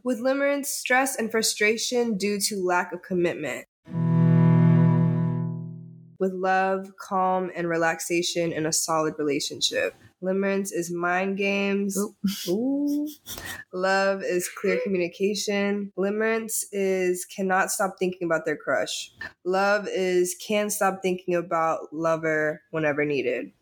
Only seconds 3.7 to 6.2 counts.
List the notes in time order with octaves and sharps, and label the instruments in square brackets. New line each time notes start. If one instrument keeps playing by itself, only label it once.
[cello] B2 E3